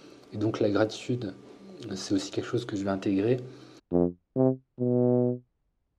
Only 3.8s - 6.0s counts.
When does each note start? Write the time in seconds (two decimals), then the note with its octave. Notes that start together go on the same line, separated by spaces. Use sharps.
3.91 F2
4.35 C3
4.79 B2